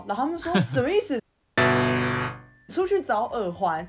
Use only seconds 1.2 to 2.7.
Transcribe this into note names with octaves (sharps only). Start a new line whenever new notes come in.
G1 B2 E5 A6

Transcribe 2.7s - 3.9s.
出去找耳环？